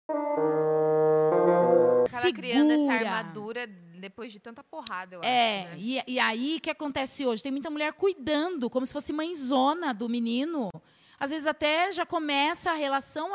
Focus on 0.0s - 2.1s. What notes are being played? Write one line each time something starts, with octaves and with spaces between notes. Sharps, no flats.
D#4
D4
D#3
F3
F3
B2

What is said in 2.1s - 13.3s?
acaba criando essa segura. armadura depois de tanta porrada, eu É, acho. Né? e, e aí o que acontece hoje? Tem muita mulher cuidando, como se fosse mãezona do menino. Às vezes até já começa a relação